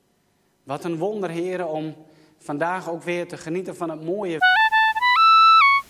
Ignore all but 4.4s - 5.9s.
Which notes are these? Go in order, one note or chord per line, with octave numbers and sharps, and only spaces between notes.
F#5
A5
A5
A5
B5
E6
C#6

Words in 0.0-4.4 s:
Wat een wonder, Heere, om vandaag ook weer te genieten van het mooie